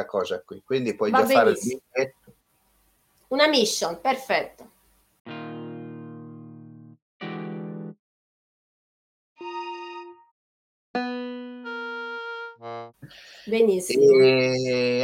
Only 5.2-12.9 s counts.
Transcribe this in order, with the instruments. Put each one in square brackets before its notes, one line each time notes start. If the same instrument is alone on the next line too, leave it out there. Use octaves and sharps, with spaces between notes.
[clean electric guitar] A#2 D#3 F4
D3 E3 G#3 F#4 G4 D5
[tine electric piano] F4 [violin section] A#5 D#6
[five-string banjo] B3
[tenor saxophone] A#4
A#2